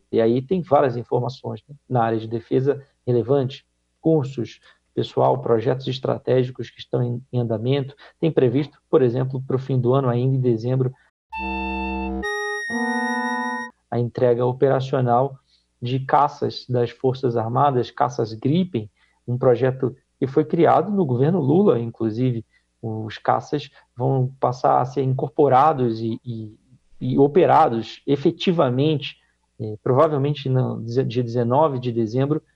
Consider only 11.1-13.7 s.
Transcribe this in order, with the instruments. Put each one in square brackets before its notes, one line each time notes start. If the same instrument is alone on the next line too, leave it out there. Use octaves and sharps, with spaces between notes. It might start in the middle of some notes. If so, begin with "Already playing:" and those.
[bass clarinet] C2 [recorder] A5
[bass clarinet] G#4 [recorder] A#6
[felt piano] A#3 [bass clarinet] B3 [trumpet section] B4 A5